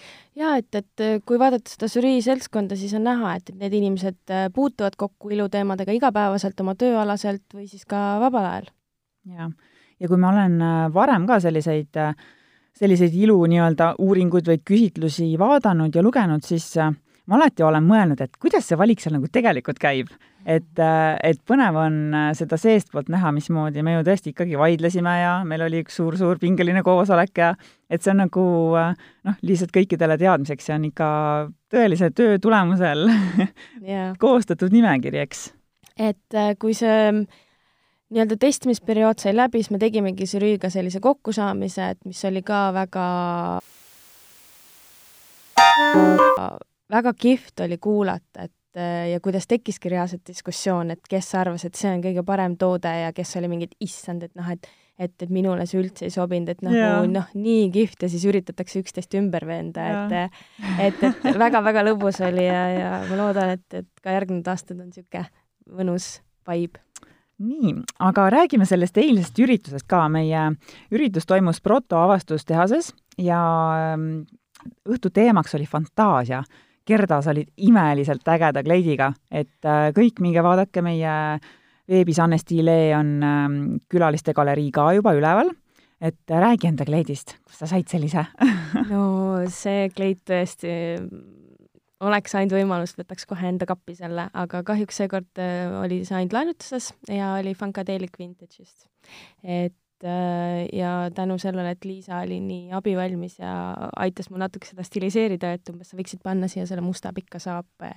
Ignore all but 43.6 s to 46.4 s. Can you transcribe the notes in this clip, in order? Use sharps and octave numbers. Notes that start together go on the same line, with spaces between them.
F5 G5 A#5 D#6 A6
D4
F#3 D#4 G4
C5 B5 D6